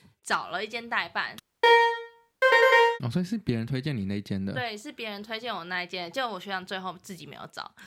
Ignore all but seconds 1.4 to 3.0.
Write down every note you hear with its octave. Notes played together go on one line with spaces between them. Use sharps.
A#4
C5
A#4
C5
A#4